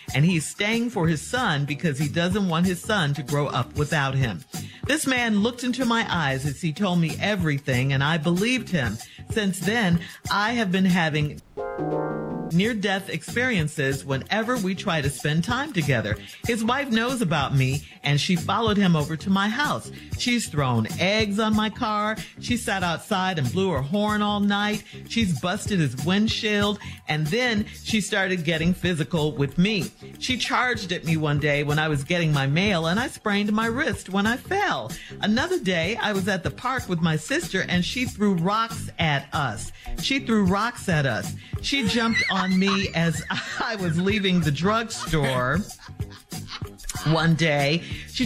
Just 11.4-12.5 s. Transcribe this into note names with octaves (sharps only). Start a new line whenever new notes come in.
G#4 A#4 C5 F5
D#3 D4 D#4 F#4
F#4 G4 A4 A#4 C5 D5
A3
F3 B3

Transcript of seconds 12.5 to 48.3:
near death experiences whenever we try to spend time together. His wife knows about me and she followed him over to my house. She's thrown eggs on my car. She sat outside and blew her horn all night. She's busted his windshield and then she started getting physical with me. She charged at me one day when I was getting my mail and I sprained my wrist when I fell. Another day I was at the park with my sister and she threw rocks at us. She threw rocks at us. She jumped on me as I was leaving the drugstore. one day. She